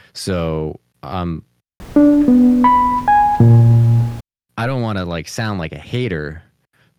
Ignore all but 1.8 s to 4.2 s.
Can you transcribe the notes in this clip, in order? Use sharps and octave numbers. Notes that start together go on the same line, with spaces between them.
D4
B3
B5
G#5
A#2